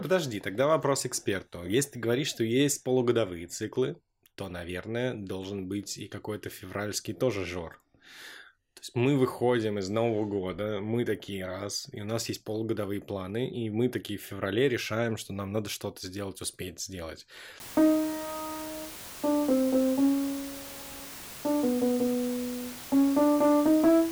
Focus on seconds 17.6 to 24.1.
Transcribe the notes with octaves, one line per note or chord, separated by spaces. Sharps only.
D#4
D4
C4
C4
C#4
D4
B3
B3
B3
C#4
D4
D4
D#4
E4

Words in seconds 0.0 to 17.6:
да подожди, тогда вопрос эксперту. Если ты говоришь, что есть полугодовые циклы, то, наверное, должен быть и какой-то февральский тоже жор. Есть мы выходим из Нового года, мы такие раз, и у нас есть полугодовые планы, и мы такие в феврале решаем, что нам надо что-то сделать, успеть сделать.